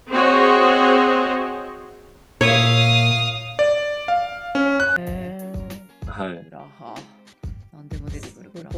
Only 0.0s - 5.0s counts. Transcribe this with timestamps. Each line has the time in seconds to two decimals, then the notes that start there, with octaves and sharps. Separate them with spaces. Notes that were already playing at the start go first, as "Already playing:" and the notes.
0.11 C4 F#4 G#4 C5 C#5 D#5
2.41 A#2 C#5 E5 F5 D#6
3.59 D5
4.08 F5
4.55 C#4
4.80 F#6